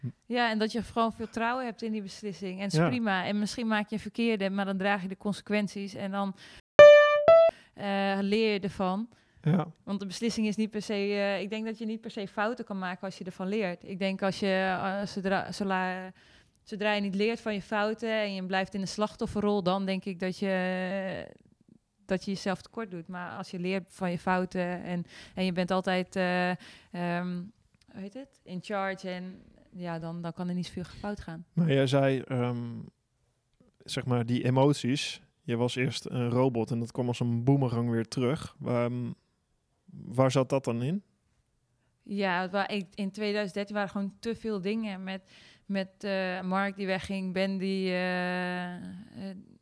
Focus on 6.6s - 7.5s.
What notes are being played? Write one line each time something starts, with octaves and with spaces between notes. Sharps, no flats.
D5
E5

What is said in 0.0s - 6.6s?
ja, en dat je gewoon veel vertrouwen hebt in die beslissing. En is Ja. prima. En misschien maak je een verkeerde, maar dan draag je de consequenties. En dan